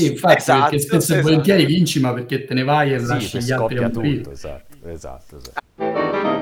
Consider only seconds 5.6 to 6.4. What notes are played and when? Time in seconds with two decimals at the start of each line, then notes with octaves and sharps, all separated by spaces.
5.80 A2 E3 G4
5.94 E2 G2 D#3 F#4 A4 D5
6.13 G3 G#3
6.25 E2 C3 A3 A#3 C#4 D#4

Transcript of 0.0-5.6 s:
Eh sì, infatti, esatto, perché spesso esatto. e volentieri vinci, ma perché te ne vai e sì, lasci gli altri a tutto, esatto. Esatto, esatto.